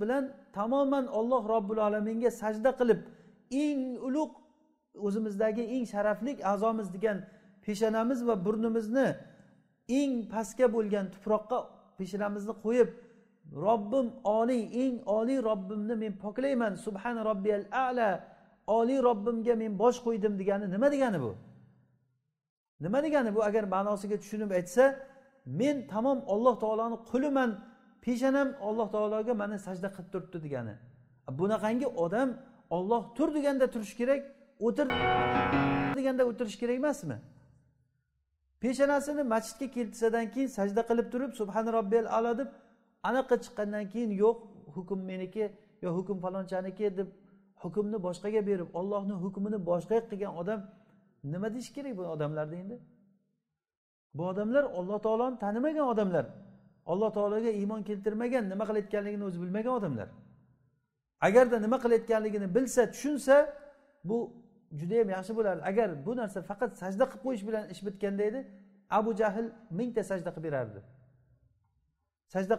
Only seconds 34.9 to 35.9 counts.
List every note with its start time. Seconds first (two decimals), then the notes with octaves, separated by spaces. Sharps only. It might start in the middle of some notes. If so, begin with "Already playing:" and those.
Already playing: F#1 E2 F#5
35.00 B2
35.17 F#1
35.35 F#2
35.52 C#3